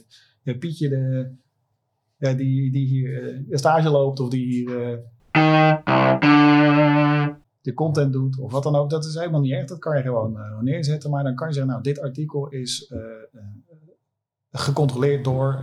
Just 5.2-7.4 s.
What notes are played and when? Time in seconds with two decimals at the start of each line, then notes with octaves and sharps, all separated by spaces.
5.36 D#3
5.88 C2
6.23 D3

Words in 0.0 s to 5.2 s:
uh, Pietje de, die, die hier stage loopt of die hier